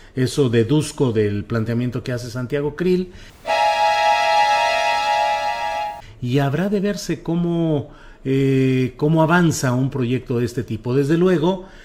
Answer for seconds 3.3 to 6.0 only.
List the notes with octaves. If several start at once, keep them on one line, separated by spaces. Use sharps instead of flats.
D5 E5 F5 G#5 A#5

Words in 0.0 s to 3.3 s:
eso deduzco del planteamiento que hace Santiago Krill